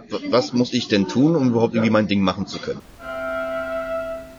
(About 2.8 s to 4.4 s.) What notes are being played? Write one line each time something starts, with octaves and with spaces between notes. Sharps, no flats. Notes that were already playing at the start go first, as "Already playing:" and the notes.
C4 E5 F#5 F6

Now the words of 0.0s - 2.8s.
was muss ich denn tun, um überhaupt irgendwie mein Ding machen zu können?